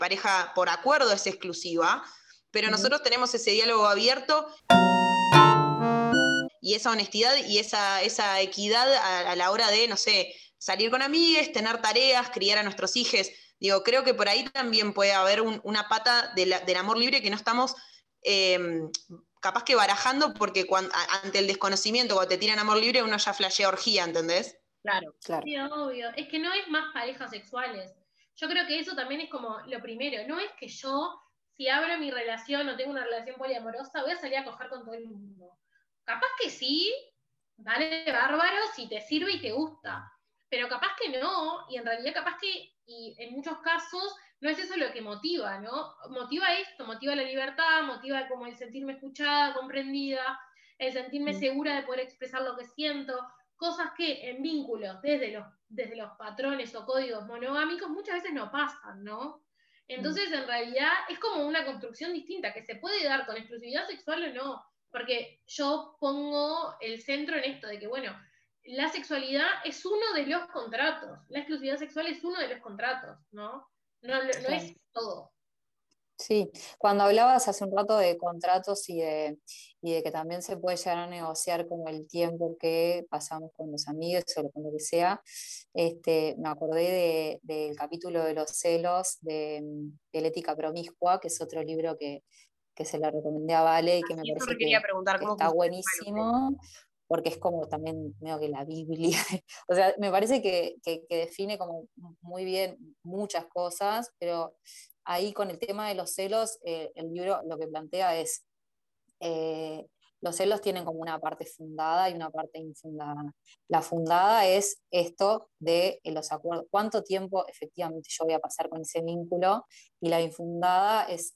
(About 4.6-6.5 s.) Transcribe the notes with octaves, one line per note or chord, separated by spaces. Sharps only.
F#3 G3 B3 F5 A#5
D3 D#3 G#3 D4 F4 A4
A#3
C4 E4 F#6